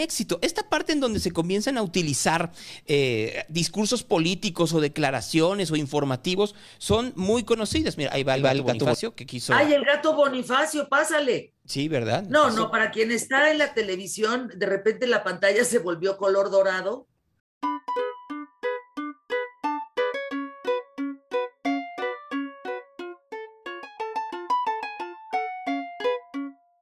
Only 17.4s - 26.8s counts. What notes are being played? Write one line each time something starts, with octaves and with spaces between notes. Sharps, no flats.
D4 B5
B5
G#4 B4
D4
G#4 B4
D4
G#4 B4
D4 A5
G#4 B4 D5
C#5
C#4 C#5
F#4 B4
C#4
F#4 B4
C#4 F5
F#4 B4 D5
C#4 C#5
F#4 B4
F4
A4
F4 C#5
G#5
A4 A5
A5
F4 A5
B5
A4 A5
G#5
F4 A5
A4 F#5
C#4 F5
G#4 B4
C#4